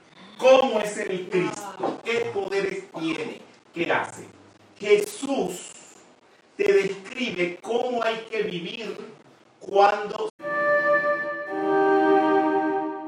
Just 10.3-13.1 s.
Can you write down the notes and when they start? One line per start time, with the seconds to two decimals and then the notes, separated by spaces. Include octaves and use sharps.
10.43 D5
11.51 D#4 G4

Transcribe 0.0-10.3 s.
¿Cómo es el Cristo? ¿Qué poderes tiene? ¿Qué hace? Jesús te describe cómo hay que vivir cuando